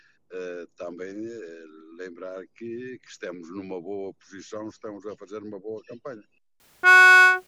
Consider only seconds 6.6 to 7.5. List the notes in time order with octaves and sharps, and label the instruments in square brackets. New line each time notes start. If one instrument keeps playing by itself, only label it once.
[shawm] F#4